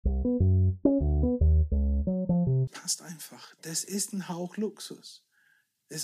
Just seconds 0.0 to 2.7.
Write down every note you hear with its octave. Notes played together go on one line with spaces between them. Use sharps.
C2
B3
F#2
C#4
D2
B3
D#2
C#2
F#3
F3
C3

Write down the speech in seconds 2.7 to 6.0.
passt einfach. Das ist ein Hauch Luxus. Das